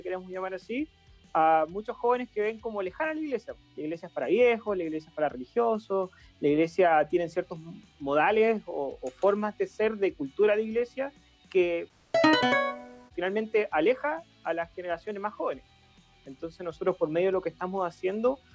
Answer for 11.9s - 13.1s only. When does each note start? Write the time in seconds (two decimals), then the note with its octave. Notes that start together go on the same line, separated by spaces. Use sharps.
12.14 E5
12.24 D#4
12.33 B4
12.42 B3
12.52 C#5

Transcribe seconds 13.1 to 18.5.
finalmente aleja a las generaciones más jóvenes. Entonces nosotros por medio de lo que estamos haciendo